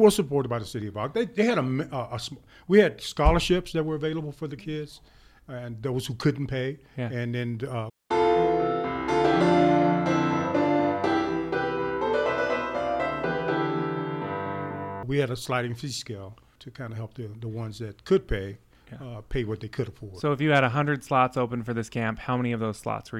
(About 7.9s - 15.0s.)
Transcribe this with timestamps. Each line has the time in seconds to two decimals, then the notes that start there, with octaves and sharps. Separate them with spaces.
8.10 C2 F4 A4
8.35 E3
8.60 C3
8.84 C2
9.08 D3 F4 A4
9.24 E4 G4
9.32 F2
9.40 D4 F4
9.57 D3
9.81 F2
10.06 D3 C4 E4
10.30 G2
10.54 D3 D4 F4
10.79 G2
11.04 C2 E4 G4
11.28 E3
11.52 C3 G4 B4
11.77 C2
12.01 B2 A4 C5
12.13 B4 D5
12.26 C2 C5 E5
12.38 B4 D5
12.50 B2 C5 E5
12.74 C2 D5 F5
12.99 D3 C5 E5
13.23 E2 G4 B4
13.48 D3 E4 G4
13.72 E2
13.97 D3
14.21 G2
14.45 D3
14.71 G2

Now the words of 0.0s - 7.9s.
was supported by the city of Ogden. They, they had a, a, a, we had scholarships that were available for the kids, and those who couldn't pay, yeah. and then uh,